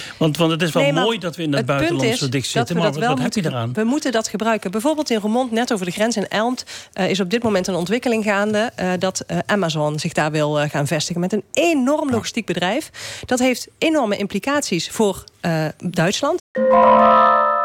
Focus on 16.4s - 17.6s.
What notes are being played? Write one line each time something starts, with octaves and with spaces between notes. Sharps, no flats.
A3 C5 A#6
F5 B5 C6
D5 E5 A#5 B5 D6 E6
D#6 E6 A6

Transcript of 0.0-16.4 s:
Want, want het is wel Nee, mooi dat we in het, buitenland is zo dicht zitten. Maar wat, heb je eraan? We moeten dat gebruiken. Bijvoorbeeld in Roermond, net over de grens in Elmt... eh, is op dit moment een ontwikkeling gaande... eh, dat eh, Amazon zich daar wil gaan vestigen. Met een enorm logistiek bedrijf. Dat heeft enorme implicaties voor eh, Duitsland.